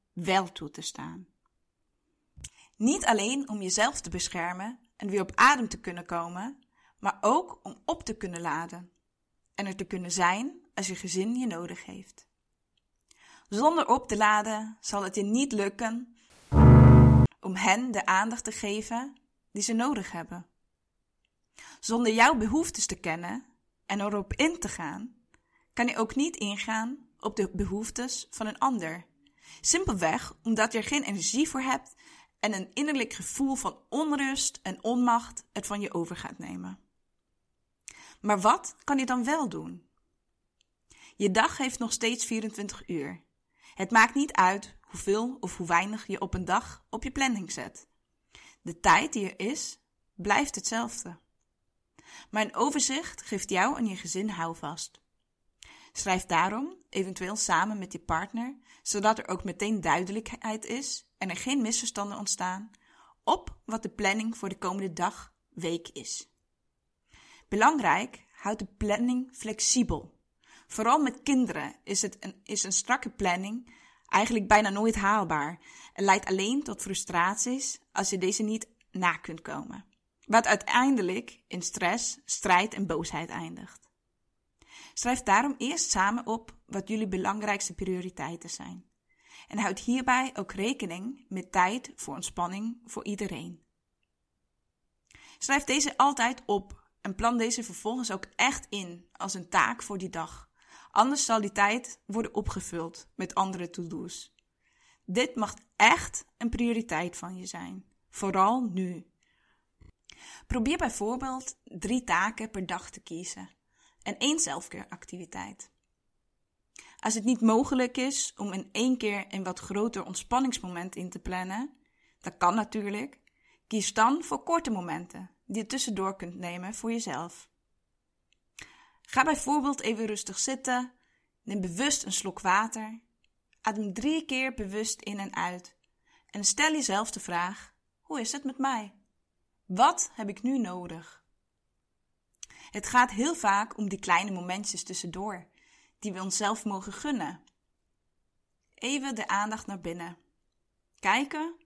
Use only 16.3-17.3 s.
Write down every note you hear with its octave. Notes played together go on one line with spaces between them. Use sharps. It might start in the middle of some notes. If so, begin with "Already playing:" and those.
D2 B2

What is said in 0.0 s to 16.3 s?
wel toe te staan. Niet alleen om jezelf te beschermen en weer op adem te kunnen komen, maar ook om op te kunnen laden en er te kunnen zijn als je gezin je nodig heeft. Zonder op te laden zal het je niet lukken